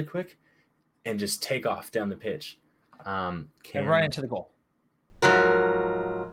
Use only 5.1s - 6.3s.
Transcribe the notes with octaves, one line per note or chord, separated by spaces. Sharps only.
G#2 F3 F#3 A#4